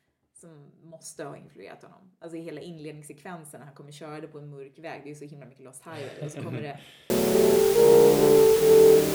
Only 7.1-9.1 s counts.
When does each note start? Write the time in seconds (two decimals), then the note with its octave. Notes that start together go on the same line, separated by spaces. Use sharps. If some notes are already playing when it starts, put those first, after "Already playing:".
Already playing: E2 B2 F#3 A3
7.31 G4 A4
7.73 D2 D3 F3 G#3 G#4 A#4
8.15 G4 A4
8.57 F#2 D#3 G3 G4 A4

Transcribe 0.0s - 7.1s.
som måste ha influerat honom. Alltså hela inledningssekvensen när han kommer köra det på en mörk väg, det är så himla mycket Lost Highway, och så kommer det